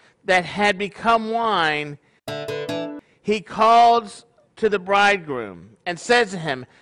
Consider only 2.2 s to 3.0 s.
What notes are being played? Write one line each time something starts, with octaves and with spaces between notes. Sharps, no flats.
D3 E5
D3 B4
E3 D4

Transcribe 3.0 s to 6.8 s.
he calls to the bridegroom and says to him,